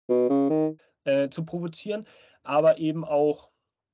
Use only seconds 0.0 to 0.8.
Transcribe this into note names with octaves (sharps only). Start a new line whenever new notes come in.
B2
C#3
D#3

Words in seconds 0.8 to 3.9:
äh, zu provozieren, aber eben auch,